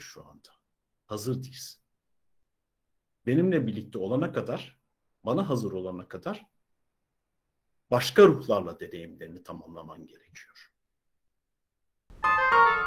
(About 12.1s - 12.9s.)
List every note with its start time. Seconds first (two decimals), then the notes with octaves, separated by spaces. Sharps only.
12.24 A5 C6 D#6
12.38 C5
12.51 A#4 C#6 F6
12.65 A4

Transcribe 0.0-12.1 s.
şu anda. Hazır değilsin. Benimle birlikte olana kadar, bana hazır olana kadar başka ruhlarla deneyimlerini tamamlaman gerekiyor.